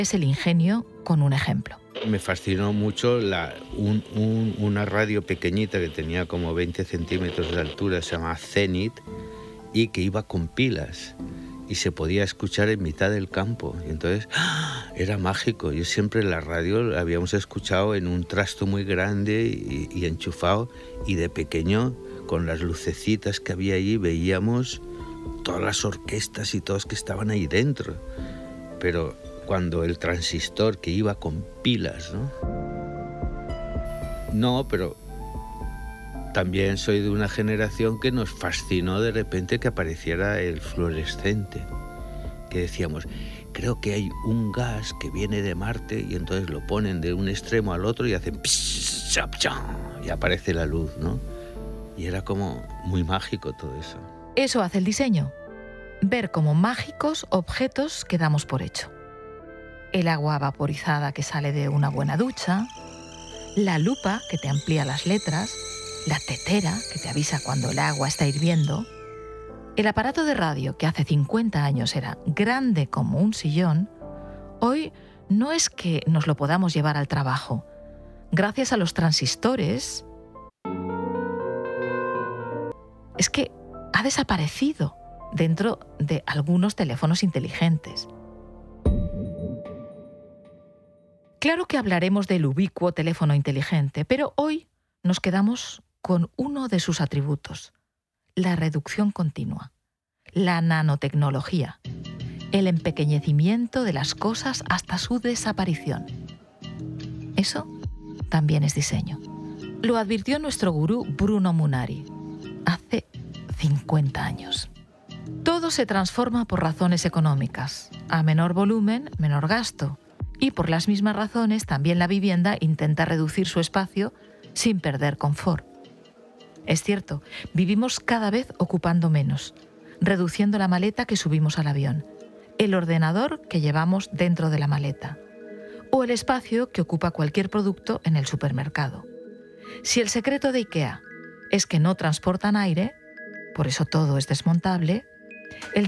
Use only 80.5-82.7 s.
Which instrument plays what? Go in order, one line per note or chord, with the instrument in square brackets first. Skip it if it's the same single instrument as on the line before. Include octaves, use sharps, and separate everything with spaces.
[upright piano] F#2 [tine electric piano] A4
[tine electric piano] A#4
[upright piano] B3
[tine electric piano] B4
[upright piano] B2 [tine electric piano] C5
[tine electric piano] C5
[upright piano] B2
[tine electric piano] C5
B4
[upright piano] A#2 [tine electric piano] B4
[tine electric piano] A#4
[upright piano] D4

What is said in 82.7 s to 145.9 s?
es que ha desaparecido dentro de algunos teléfonos inteligentes. Claro que hablaremos del ubicuo teléfono inteligente, pero hoy nos quedamos con uno de sus atributos, la reducción continua, la nanotecnología, el empequeñecimiento de las cosas hasta su desaparición. Eso también es diseño. Lo advirtió nuestro gurú Bruno Munari hace 50 años. Todo se transforma por razones económicas. A menor volumen, menor gasto. Y por las mismas razones también la vivienda intenta reducir su espacio sin perder confort. Es cierto, vivimos cada vez ocupando menos, reduciendo la maleta que subimos al avión, el ordenador que llevamos dentro de la maleta o el espacio que ocupa cualquier producto en el supermercado. Si el secreto de IKEA es que no transportan aire, por eso todo es desmontable, el